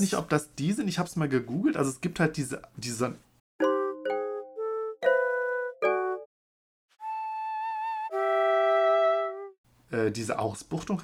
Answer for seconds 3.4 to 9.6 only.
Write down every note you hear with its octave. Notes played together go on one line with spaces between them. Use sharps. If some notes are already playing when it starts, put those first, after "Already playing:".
D#4 G4 C5 C6
G#4 C5 G5
A4
B4 C5 E5 F5
F#4 A4 D5 G#5
A5
G4 E5